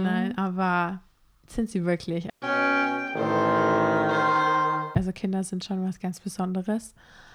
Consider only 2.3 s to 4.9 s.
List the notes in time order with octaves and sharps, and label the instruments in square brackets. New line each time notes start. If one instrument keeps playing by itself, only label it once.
[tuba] B2 [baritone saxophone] C#4 [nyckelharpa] G5
[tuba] A1 [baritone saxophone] D#3 [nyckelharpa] A4 C5
[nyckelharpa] C5